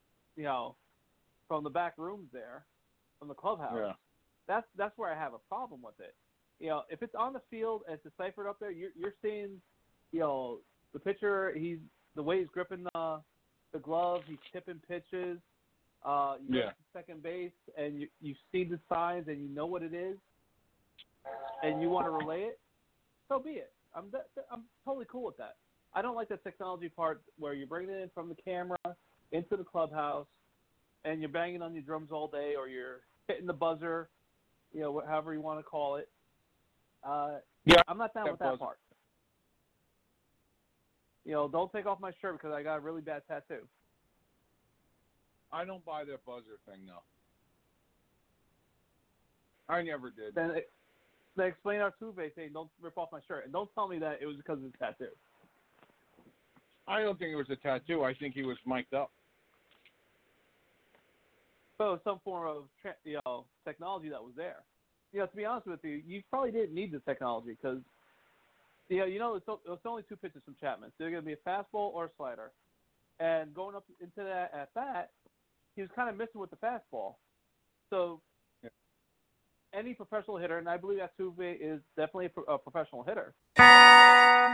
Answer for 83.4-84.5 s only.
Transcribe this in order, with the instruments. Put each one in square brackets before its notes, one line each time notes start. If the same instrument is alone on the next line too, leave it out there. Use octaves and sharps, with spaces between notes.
[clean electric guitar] B3 [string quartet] A#5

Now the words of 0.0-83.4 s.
you know from the back rooms there, from the clubhouse, yeah. that's that's where I have a problem with it. You know, if it's on the field it's deciphered up there, you're you're seeing, you know, the pitcher. He's the way he's gripping the the glove. He's tipping pitches. Uh, you Yeah. second base and you you see the signs and you know what it is, and you want to relay it. So be it. I'm I'm totally cool with that. I don't like the technology part where you're bringing it in from the camera into the clubhouse, and you're banging on your drums all day, or you're hitting the buzzer, you know, wh- however you want to call it. Uh, Yeah, I'm not down that with that buzzer. part. You know, don't take off my shirt because I got a really bad tattoo. I don't buy that buzzer thing though. I never did. Then, it, then explain Altuve thing. Don't rip off my shirt, and don't tell me that it was because of the tattoo. I don't think it was a tattoo. I think he was mic'd up. So some form of you know technology that was there. You know, to be honest with you, you probably didn't need the technology because you know you know it's, it's only two pitches from Chapman. So they're going to be a fastball or a slider, and going up into that at bat, he was kind of missing with the fastball. So Yeah. any professional hitter, and I believe that Tuve is definitely a, pro- a professional hitter.